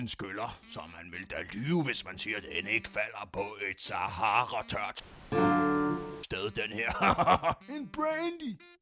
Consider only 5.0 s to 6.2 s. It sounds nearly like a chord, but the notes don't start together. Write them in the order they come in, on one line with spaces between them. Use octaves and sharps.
D3 F4 F#3